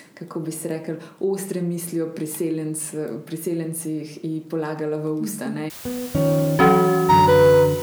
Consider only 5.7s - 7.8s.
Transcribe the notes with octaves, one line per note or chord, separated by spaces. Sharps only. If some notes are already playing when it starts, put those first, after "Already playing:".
B3
D#3 F3 C#4
E3 F#3 C#4 F#4
F#2 D3 A#5
B4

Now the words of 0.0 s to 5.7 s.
Kako bi se rekel, ostre misli o priseljenc, priseljencih in polagala v usta. Ne?